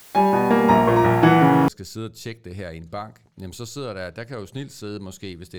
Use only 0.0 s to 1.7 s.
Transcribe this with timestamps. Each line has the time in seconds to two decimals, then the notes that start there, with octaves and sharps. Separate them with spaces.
0.15 G3 G#5
0.33 B2
0.50 A#3
0.68 A#1 A#5
0.87 A#2
0.96 A#5
1.04 A#1
1.23 E3 F#5
1.41 C#3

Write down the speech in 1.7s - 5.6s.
skal sidde og tjekke det her i en bank, jamen så sidder der, der kan jo snilt sidde måske, hvis det